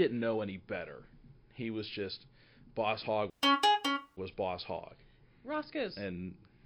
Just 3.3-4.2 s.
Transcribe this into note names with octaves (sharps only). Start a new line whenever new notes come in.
C#4
G#4
C#4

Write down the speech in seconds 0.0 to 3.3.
didn't know any better. He was just Boss Hogg